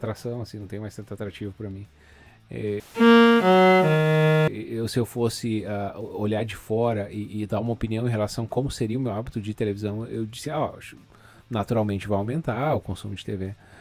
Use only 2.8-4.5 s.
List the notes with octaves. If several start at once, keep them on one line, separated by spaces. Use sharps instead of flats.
A#3
F#3
D#3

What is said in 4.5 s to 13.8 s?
eu, se eu fosse uh, olhar de fora e, e, dar uma opinião em relação a como seria o meu hábito de televisão, eu disse, ah, naturalmente vai aumentar o consumo de TV.